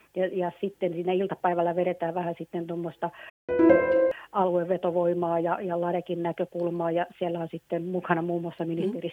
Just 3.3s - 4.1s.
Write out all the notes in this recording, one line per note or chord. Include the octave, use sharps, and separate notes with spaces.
B4
E4
C5